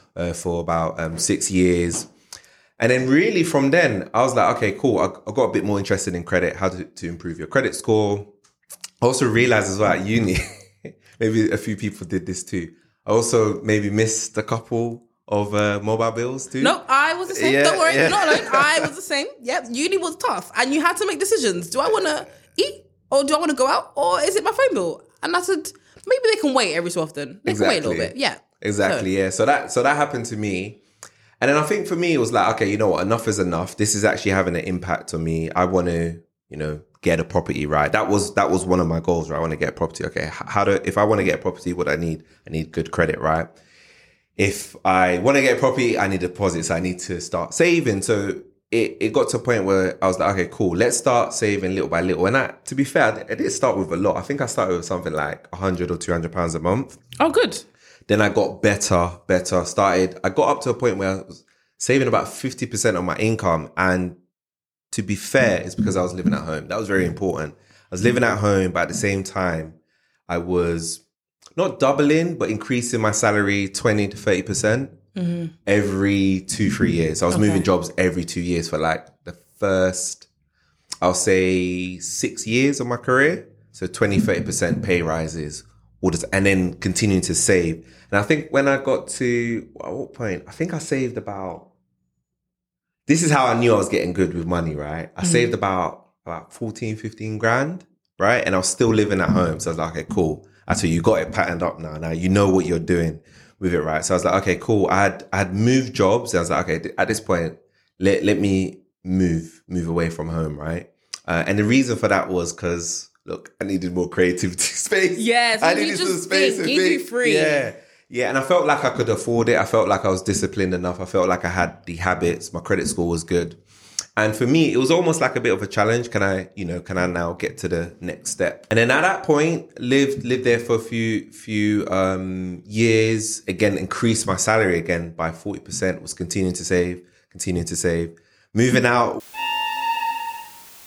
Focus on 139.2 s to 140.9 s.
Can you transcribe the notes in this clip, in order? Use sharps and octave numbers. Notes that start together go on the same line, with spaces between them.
A5 A#5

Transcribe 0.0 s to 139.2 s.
uh, for about um, six years. And then really from then, I was like, okay, cool. I, I got a bit more interested in credit, how to, to improve your credit score. I also realized as well at uni, maybe a few people did this too. I also maybe missed a couple of uh, mobile bills too. No, I was the same. Yeah, Don't worry, yeah. not alone. I was the same. Yep, uni was tough, and you had to make decisions. Do I want to eat, or do I want to go out, or is it my phone bill? And I said maybe they can wait every so often. They can wait a little bit. Yeah, Exactly. Yeah. So that so that happened to me. And then I think for me it was like, okay, you know what, enough is enough. This is actually having an impact on me. I want to, you know, get a property right. That was that was one of my goals, right? I want to get a property. Okay, how do if I want to get a property, what I need? I need good credit, right? If I want to get a property, I need deposits. I need to start saving. So it, it got to a point where I was like, okay, cool. Let's start saving little by little. And that, to be fair, I didn't start with a lot. I think I started with something like 100 or 200 pounds a month. Oh, good. Then I got better, better. Started. I got up to a point where I was saving about fifty percent of my income, and to be fair, it's because I was living at home. That was very important. I was living at home, but at the same time, I was not doubling, but increasing my salary 20 to 30% mm-hmm. every two, three years. I was moving jobs every two years for like the first, I'll say six years of my career. So 20, mm-hmm. 30% pay rises, this, and then continuing to save. And I think when I got to, at what point? I think I saved about, this is how I knew I was getting good with money, right? I mm-hmm. saved about, about 14, 15 grand, right? And I was still living at home. So I was like, okay, cool. Actually, you got it patterned up now. Now you know what you're doing with it, right? So I was like, okay, cool. I had, I had moved jobs. I was like, okay, at this point, let, let me move, move away from home, right? Uh, and the reason for that was because, look, I needed more creativity space. Yes, I you needed think, to you think. free. Yeah. Yeah, and I felt like I could afford it. I felt like I was disciplined enough. I felt like I had the habits. My credit score was good. And for me, it was almost like a bit of a challenge. Can I, you know, can I now get to the next step? And then at that point, lived lived there for a few few um, years. Again, increased my salary again by forty percent. Was continuing to save, continuing to save. Moving out.